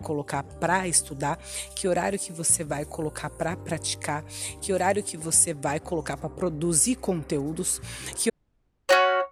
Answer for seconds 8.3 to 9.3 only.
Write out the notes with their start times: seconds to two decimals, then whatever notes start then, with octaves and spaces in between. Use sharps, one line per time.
8.89 C#4 F#4 C#5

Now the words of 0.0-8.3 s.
colocar para estudar, que horário que você vai colocar para praticar, que horário que você vai colocar para produzir conteúdos, que